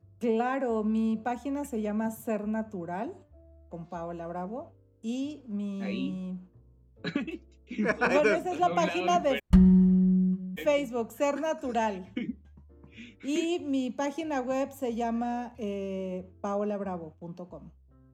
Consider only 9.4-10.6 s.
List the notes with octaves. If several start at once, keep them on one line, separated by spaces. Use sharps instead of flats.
F#3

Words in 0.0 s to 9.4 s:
Claro, mi página se llama Ser Natural con Paola Bravo y mi Ahí. bueno, esa es la página de.